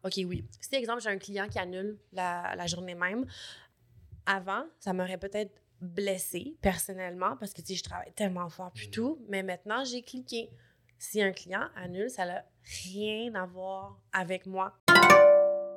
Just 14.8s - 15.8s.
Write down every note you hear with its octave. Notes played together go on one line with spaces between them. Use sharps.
F4
B5
F#5
D5